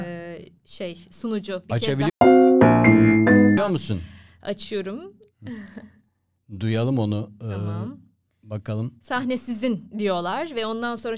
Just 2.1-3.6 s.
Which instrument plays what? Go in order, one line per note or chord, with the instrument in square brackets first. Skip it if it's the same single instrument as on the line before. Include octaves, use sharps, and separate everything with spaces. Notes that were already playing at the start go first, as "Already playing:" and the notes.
[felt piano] C4 F#4 [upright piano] F5
[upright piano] A#1
[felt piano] A2 C7
[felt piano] G#2 A6 [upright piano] B3